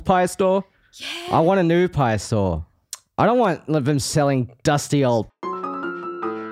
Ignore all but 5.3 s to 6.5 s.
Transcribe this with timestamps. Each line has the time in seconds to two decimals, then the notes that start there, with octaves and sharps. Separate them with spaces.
5.43 F#3 C6
5.53 E6
5.63 C#4 D#6
5.73 E6
5.83 F3 F6
6.03 F3 E6
6.22 A2 D#6